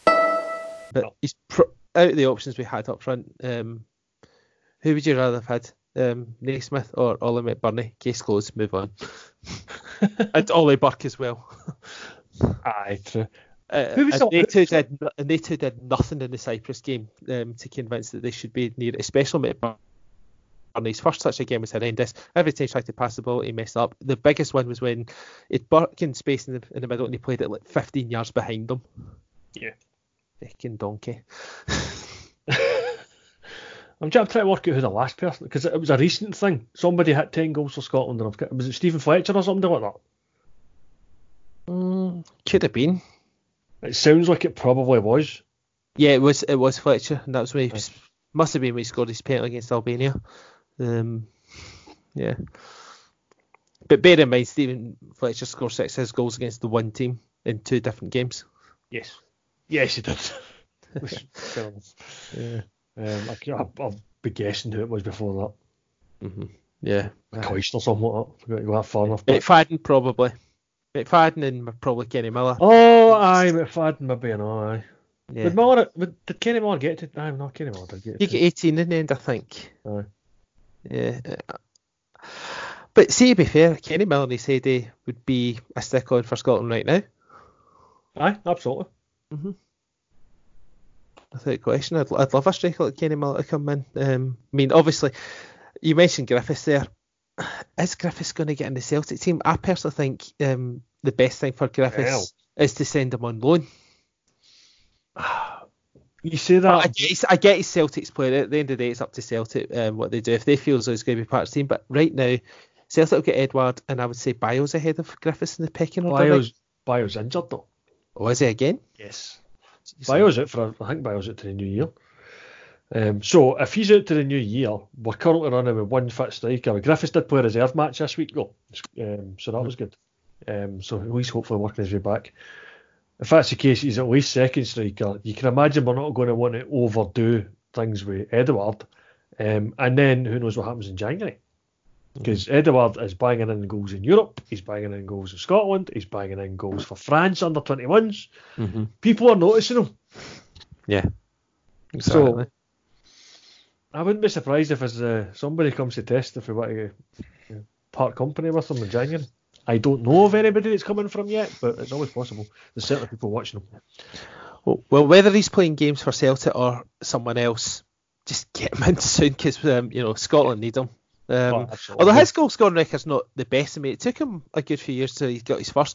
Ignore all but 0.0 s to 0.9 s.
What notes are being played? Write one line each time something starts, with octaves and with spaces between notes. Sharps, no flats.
E5